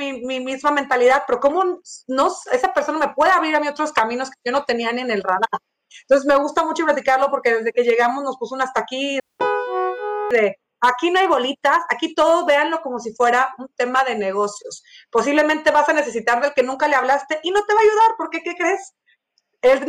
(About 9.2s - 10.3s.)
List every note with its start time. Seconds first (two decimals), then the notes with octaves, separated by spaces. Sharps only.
9.41 G#4 B4
9.70 F#4
10.00 G#4